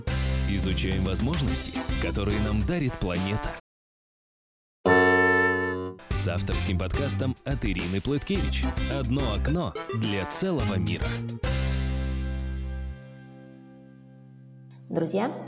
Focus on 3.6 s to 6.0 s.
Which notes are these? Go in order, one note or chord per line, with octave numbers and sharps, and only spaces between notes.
F#2 A4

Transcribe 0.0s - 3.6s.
Изучаем возможности, которые нам дарит планета.